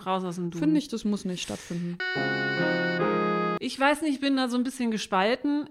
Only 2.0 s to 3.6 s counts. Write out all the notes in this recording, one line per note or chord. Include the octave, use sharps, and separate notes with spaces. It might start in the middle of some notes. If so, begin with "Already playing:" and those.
Already playing: F#4
C#3 G#3 C4 F4
F3 C4 D#4
F3 G#3 D#4 G#4 A#4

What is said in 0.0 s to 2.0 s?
raus aus dem Duden. Finde ich, das muss nicht stattfinden.